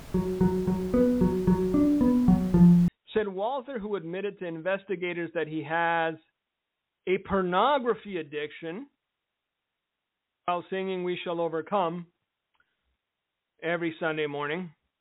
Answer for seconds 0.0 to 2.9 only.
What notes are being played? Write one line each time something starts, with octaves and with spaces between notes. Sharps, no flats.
F#3
F#3
F#3
B3
F#3
F#3
D4
B3
F#3
F3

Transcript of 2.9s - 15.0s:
said Walther, who admitted to investigators that he has a pornography addiction, while singing We Shall Overcome, every Sunday morning.